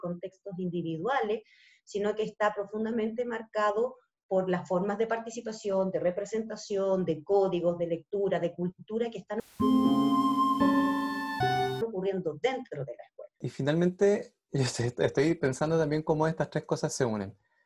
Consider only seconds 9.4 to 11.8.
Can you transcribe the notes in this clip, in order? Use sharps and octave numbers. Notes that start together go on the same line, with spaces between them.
A3 C4 G#4 C6
C#3
G3 C#4 A5
C3 G4 F#5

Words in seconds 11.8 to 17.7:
ocurriendo dentro de la escuela. Y finalmente, estoy pensando también cómo estas tres cosas se unen.